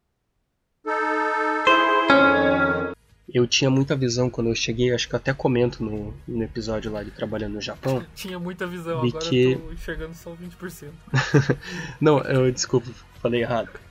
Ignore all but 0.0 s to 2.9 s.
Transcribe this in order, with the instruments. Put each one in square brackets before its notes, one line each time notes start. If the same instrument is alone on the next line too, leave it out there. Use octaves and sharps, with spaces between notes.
[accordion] D#4 A4
[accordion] E4 G#4 [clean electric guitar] C5
[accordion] F2 D#3 [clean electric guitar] C#4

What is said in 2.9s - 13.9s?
eu tinha muita visão quando eu cheguei, acho que eu até comento no, no episódio lá de Trabalhando no Japão. Tinha muita visão, De agora que- eu tô enxergando só 20%. Não, eu desculpa, falei errado.